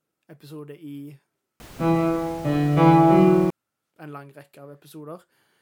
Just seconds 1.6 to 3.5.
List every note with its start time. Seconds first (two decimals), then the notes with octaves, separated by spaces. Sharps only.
1.79 E3
2.45 D3
2.76 E3
3.09 F#3